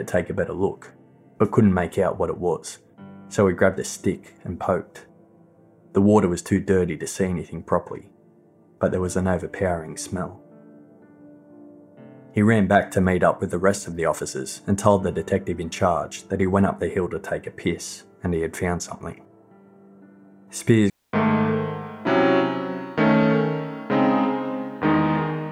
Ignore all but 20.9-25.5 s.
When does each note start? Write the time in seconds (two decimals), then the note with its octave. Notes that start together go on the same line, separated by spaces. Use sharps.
21.13 G#2 D#3 A3
22.05 C3 F#3 C#4 E4
22.97 D#3 A3 C#4
23.90 C#3 G#3 C4 D#4
24.81 E2 D#3 G#3 D#4